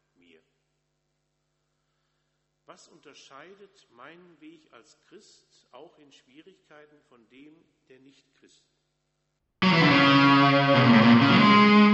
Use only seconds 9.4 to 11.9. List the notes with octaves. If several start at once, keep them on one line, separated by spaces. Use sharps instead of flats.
F#3
E3
D3
C#3
B2
A#2
A2
A#2
C#3
F#3
G#3